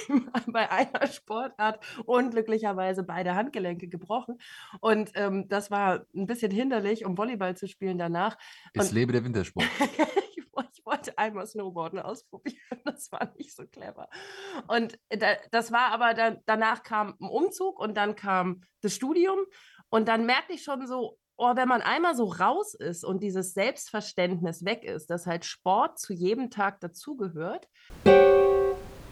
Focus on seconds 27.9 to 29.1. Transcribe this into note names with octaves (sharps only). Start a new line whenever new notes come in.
G4 C5 C#5 F#5 G5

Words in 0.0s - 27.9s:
bei einer Sportart unglücklicherweise beide Handgelenke gebrochen. Und ähm, das war ein bisschen hinderlich, um Volleyball zu spielen danach. Es Und lebe der Wintersport. ich wollte einmal Snowboarden ausprobieren. Das war nicht so clever. Und da, das war aber dann, danach kam ein Umzug und dann kam das Studium. Und dann merkte ich schon so, oh, wenn man einmal so raus ist und dieses Selbstverständnis weg ist, dass halt Sport zu jedem Tag dazugehört